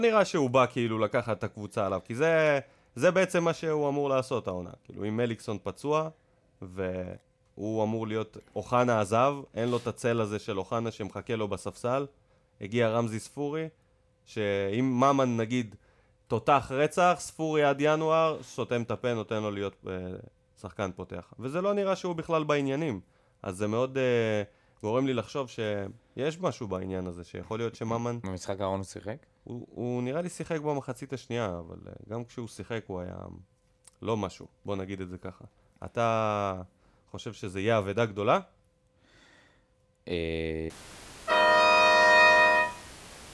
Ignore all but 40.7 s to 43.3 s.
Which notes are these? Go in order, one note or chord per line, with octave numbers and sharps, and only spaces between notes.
G#2 G3 A#3 D#5